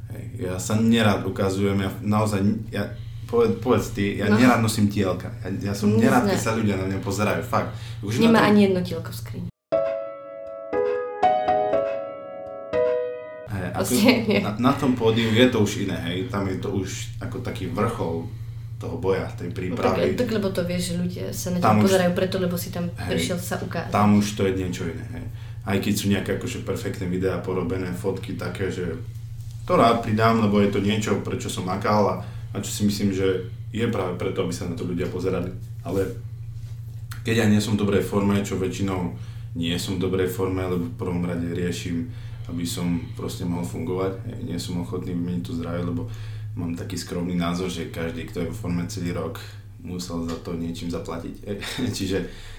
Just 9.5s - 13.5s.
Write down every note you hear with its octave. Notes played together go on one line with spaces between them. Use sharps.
C#5 E5
G#4 B4
D#5 F#5
D#5 F#5
C#5 E5
B4 D#5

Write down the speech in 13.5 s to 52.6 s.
Hej, ako, na, na tom pódiu je to už iné, hej, tam je to už ako taký vrchol toho boja, tej No, prípravy. tak, tak, lebo to vieš, že ľudia sa na Tam teba už- pozerajú preto, lebo si tam Hej. prišiel sa ukázať. Tam už to je niečo iné. Hej. Aj keď sú nejaké akože perfektné videá porobené, fotky také, že to rád pridám, lebo je to niečo, prečo som makal a, a čo si myslím, že je práve preto, aby sa na to ľudia pozerali. Ale keď ja nie som v dobrej forme, čo väčšinou nie som v dobrej forme, lebo v prvom rade riešim, aby som proste mohol fungovať. Nie som ochotný vymeniť to zdravie, lebo mám taký skromný názor, že každý, kto je v forme celý rok, musel za to niečím zaplatiť. Čiže e,